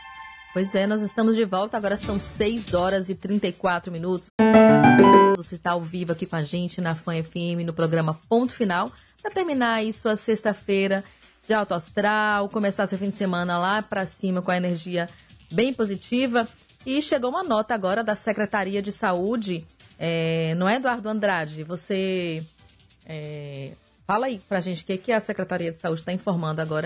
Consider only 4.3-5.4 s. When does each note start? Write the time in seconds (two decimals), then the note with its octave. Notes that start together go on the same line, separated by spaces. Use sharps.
4.39 A3
4.54 A3 E5
4.69 D3
4.83 B2 G5
4.99 G3
5.04 B5
5.13 G3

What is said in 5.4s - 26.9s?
Você está ao vivo aqui com a gente na Fã FM no programa Ponto Final. Para terminar aí sua sexta-feira de alto astral, começar seu fim de semana lá para cima com a energia bem positiva. E chegou uma nota agora da Secretaria de Saúde, é, não é, Eduardo Andrade? Você é, fala aí pra gente o que, que a Secretaria de Saúde está informando agora.